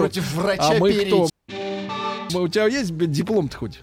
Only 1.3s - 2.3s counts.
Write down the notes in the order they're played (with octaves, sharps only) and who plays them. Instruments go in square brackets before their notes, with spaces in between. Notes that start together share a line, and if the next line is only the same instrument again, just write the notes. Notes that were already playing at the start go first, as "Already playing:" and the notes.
[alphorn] G3 [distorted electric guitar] D4 D#4
[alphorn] G3 [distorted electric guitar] A#3 A5 [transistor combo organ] A4 D5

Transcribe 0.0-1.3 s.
против врача А мы перечь? кто?